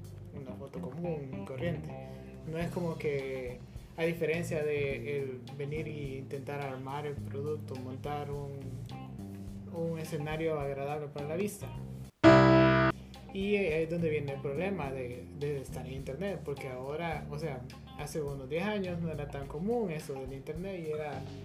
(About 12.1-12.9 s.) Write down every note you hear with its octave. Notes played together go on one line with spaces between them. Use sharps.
C2 E4